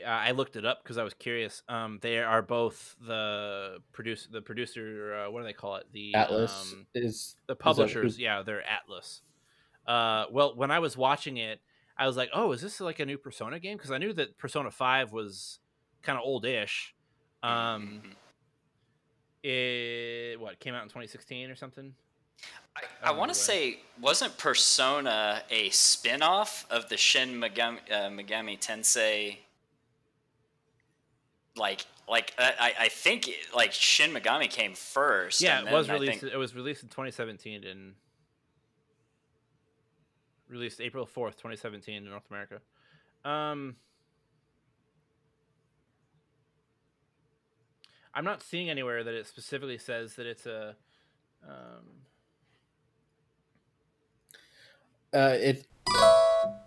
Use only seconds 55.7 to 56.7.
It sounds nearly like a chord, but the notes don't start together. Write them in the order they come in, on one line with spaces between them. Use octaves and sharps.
B5 D6 B4 C#5 E5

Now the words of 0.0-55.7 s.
Uh, I looked it up because I was curious. Um, they are both the produce the producer. Uh, what do they call it? The Atlus um, is the publishers. Is yeah, they're Atlus. Uh, well, when I was watching it, I was like, "Oh, is this like a new Persona game?" Because I knew that Persona Five was kind of old-ish. Um, mm-hmm. it what came out in 2016 or something. I, I want to say, wasn't Persona a spin-off of the Shin Megami, uh, Megami Tensei? Like, like I, I think like Shin Megami came first. Yeah, it was released. Think... It was released in 2017 in released April 4th, 2017 in North America. Um, I'm not seeing anywhere that it specifically says that it's a. Um... Uh, it.